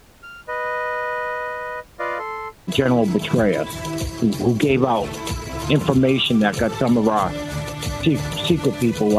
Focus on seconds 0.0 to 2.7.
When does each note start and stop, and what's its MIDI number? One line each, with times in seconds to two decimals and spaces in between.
0.23 0.40 89
0.48 1.79 71
0.48 1.79 75
1.99 2.18 65
1.99 2.18 71
1.99 2.18 74
1.99 2.18 75
1.99 2.18 77
2.19 2.48 69
2.19 2.48 84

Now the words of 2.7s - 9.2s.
General Petraeus, who, who gave out information that got some of our secret people